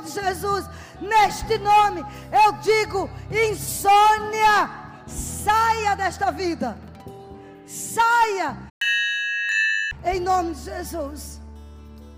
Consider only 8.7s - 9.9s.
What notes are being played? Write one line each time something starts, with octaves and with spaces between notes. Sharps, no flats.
G#6 A#6 E7 F#7
A6 E7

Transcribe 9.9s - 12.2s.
em nome de Jesus.